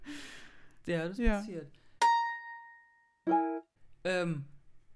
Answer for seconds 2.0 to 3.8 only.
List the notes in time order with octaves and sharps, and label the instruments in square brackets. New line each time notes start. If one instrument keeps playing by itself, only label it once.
[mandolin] A#5
[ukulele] E4 A#4 G#5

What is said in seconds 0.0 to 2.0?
ja, das ja. passiert.